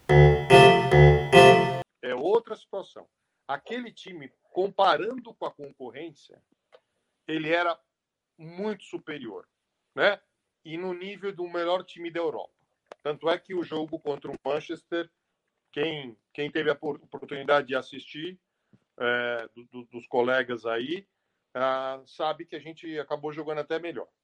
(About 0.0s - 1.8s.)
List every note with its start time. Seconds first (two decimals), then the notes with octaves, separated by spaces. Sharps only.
0.10 D2
0.50 C3 F3 A3
0.92 D2
1.33 C3 F3 A3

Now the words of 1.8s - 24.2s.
é outra situação. Aquele time, comparando com a concorrência, ele era muito superior. Né? e no nível do melhor time da Europa. Tanto é que o jogo contra o Manchester, quem, quem teve a oportunidade de assistir, é, do, do, dos colegas aí, ah, sabe que a gente acabou jogando até melhor.